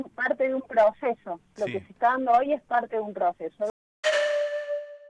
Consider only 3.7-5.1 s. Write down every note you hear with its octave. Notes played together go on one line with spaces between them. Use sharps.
D#5
D5